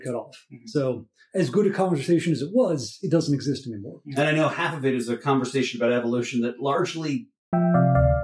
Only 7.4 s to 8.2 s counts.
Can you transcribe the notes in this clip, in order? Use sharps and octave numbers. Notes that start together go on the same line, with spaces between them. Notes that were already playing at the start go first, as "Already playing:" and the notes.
F3 E5 G5
C3 D5 F5
D2 D5 F5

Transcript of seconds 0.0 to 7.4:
cut off. Mhm. So, as good a conversation as it was, it doesn't exist anymore. And I know half of it is a conversation about evolution that largely